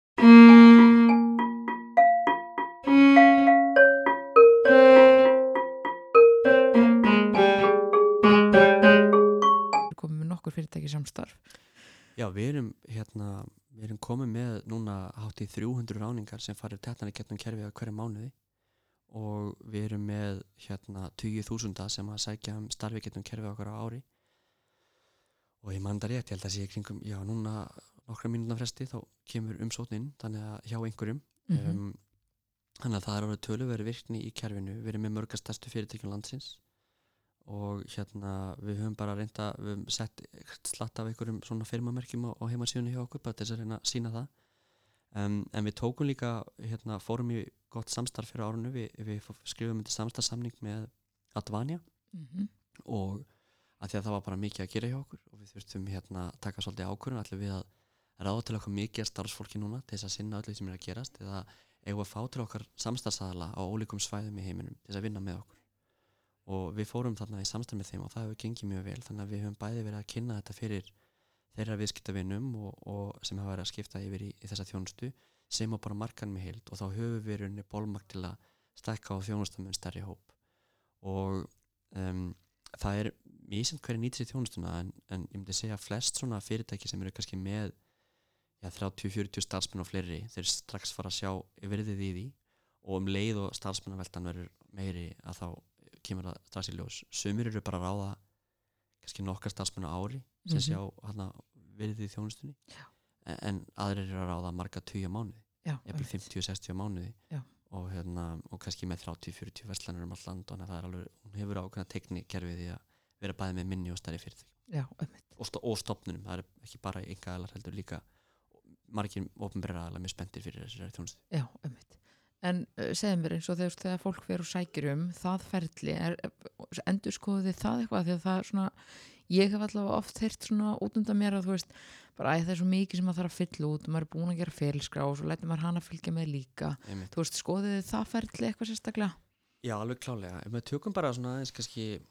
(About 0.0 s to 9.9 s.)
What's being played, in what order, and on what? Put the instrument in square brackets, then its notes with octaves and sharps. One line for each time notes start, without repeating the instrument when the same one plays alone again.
[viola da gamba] A#3 [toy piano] F4
[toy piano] G#5
F4
G#5
F4
F4
F5
F4
F4
[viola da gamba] C#4 [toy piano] F4
[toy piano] F5
F5
C#5
F4
A#4
[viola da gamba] C4 [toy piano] C#5
[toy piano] F4
F4
F4
F4
A#4
[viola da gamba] C4 [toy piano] C#5
[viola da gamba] A#3 [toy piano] F4
[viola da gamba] G#3 [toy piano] F4
[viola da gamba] G3 [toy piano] G#5
[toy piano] G#4
G#4
[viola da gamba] G#3 [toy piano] G#4
[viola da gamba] G3 [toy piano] C#5
[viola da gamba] G#3 [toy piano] C#5
[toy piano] G#4
C#6
G#5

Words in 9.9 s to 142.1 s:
eru komið með nokkur fyrirtæki samstarf. Já, við erum hérna, við erum komið með núna hátt í 300 ráningar sem farir tettan í getnum kerfið á hverju mánuði og við erum með hérna 20.000 sem að sækja um starfi getnum kerfið okkur á ári. Og ég mann það rétt, ég held að sé kringum já, núna nokkra mínúna fresti þá kemur umsóknin, þannig að hjá einhverjum mm -hmm. um, þannig að það er árið töluveri virkni í kerfinu. Við erum með mörgastærstu fyrirtækjum landsins og hérna við höfum bara reynda, við höfum sett slatt af einhverjum svona firmamerkjum á, heimasíðunni hjá okkur, bara til þess að reyna að sína það. Um, en við tókum líka hérna, fórum í gott samstarf fyrir árunu, við, við skrifum þetta samstarfsamning með Advania Mm -hmm. og að því að það var bara mikið að gera hjá okkur og við þurftum hérna að taka svolítið ákvörðun. Allir við að ráða til okkar mikið starfsfólki núna til þess að sinna öllu sem er að gerast eða eigum að fá til okkar samstarfsaðala á ólíkum svæðum í heiminum til þess að vinna með okkur. Og við fórum þarna í samstarf með þeim og það hefur gengið mjög vel þannig að við höfum bæði verið að kynna þetta fyrir þeirra viðskiptavinnum og, og sem hafa verið að skipta yfir í, í þessa þjónustu sem á bara markan með heild. Og þá höfum við rauninni bólmakt til að stækka á þjónustum með stærri hóp. Og um, það er mísend hverju nýtir í þjónustuna en, en ég myndi segja að flest svona fyrirtæki sem eru kannski með 30-40 starfsmenn og fleiri þeir strax fara að sjá verðið í því. Og um leið og starfsmennaveldan verður meiri að þá kemur það strax í ljós. Sumir eru bara að ráða kannski nokkar starfsmenn á ári sem Mhm. sjá hana virðið í þjónustunni. En, en aðrir eru að ráða marga 20 mánuði einmitt. 50-60 mánuði. Og, hérna, og kannski með 30-40 verslanir um all land og það er alveg, hún hefur ákveðna tekni kerfið í að vera bæði með minni og stærri já, einmitt. og, sto og stopnunum, það er ekki bara enga aðlar heldur líka margir ofnbæra aðlar mjög spenntir fyrir þessari þjónustu. Já, einmitt. En uh, segðu mér eins og þegar, þegar fólk fer og sækir um það ferli, er, endur skoðu þið það eitthvað? Því að það svona ég hef allavega oft heyrt svona út undan mér að þú veist, bara æ, það er svo mikið sem maður þarf að fylla út og maður er búin að gera ferilskrá og svo lætur maður hana fylgja með líka. Einmitt. þú veist, skoðu þið það ferli eitthvað sérstaklega? Já, alveg klálega, ef við tökum bara svona aðeins kannski